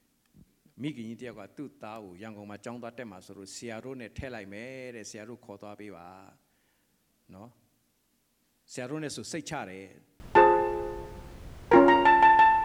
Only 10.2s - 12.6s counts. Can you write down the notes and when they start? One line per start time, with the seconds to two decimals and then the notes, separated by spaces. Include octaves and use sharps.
10.35 F4 G#4 C5 A5
11.71 C#4 F4 A#4 A#5
11.88 A#5
12.05 A5
12.23 A5
12.39 A5